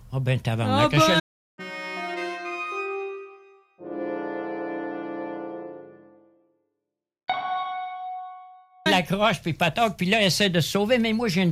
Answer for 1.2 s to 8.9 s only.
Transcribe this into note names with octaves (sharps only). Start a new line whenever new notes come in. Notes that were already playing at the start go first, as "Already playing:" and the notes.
F#3 D#4
F4
C5
D#6
G4
G#2 D3 F3 D4 E4
F#5 C#6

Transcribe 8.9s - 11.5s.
Je l'accroche, puis patoc, puis là, il essaie de se sauver, mais moi, j'ai une